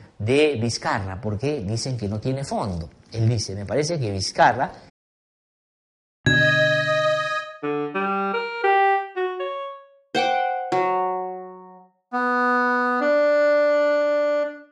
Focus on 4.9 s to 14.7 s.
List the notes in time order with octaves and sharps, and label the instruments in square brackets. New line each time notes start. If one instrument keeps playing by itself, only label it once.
[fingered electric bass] B2 D3 [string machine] D#5 [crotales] G#6
[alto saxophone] D3
G3
A#4
G4
F#4
C#5
[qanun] C5 F#5 G5 D6
F#3
[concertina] B3
D4